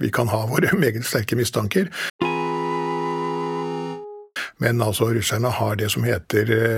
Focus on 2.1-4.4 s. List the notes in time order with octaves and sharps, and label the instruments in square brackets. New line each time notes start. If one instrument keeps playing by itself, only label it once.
[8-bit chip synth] E3 C4 A#5 [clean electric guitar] F4 G#5 [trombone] G#4 [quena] B5